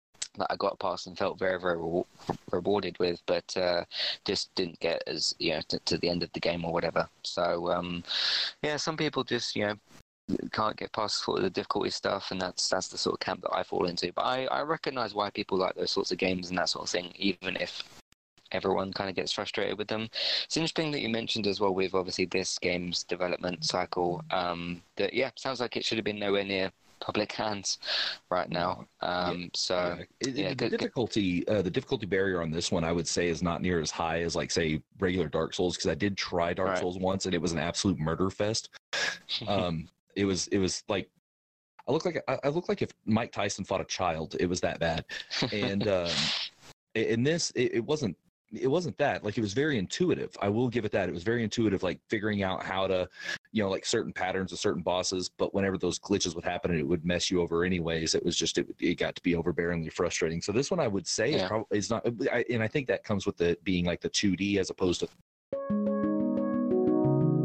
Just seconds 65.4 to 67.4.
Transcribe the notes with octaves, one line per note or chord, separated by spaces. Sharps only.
C#5
G#3
C#5
D#4
B3
C#5
B3
F#4
D#4
C#3
E3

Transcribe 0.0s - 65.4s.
that I got past and felt very very re- rewarded with, but uh, just didn't get as you know to, to the end of the game or whatever. So um, yeah, some people just you know can't get past sort of the difficulty stuff, and that's that's the sort of camp that I fall into. But I, I recognize why people like those sorts of games and that sort of thing, even if everyone kind of gets frustrated with them. It's interesting that you mentioned as well with obviously this game's development cycle. Um, that yeah, sounds like it should have been nowhere near public hands right now. Um, so Yeah. Yeah, the difficulty, uh, the difficulty barrier on this one, I would say, is not near as high as like say regular Dark Souls because I did try Dark Right. Souls once and it was an absolute murder fest. Um, it was it was like I look like I, look like if Mike Tyson fought a child. It was that bad. And um, in this, it, it wasn't. It wasn't that like it was very intuitive. I will give it that. It was very intuitive, like figuring out how to, you know, like certain patterns of certain bosses. But whenever those glitches would happen, it would mess you over anyways. It was just it, it got to be overbearingly frustrating. So this one, I would say, is Yeah. probably is not. I, and I think that comes with it being like the 2D as opposed to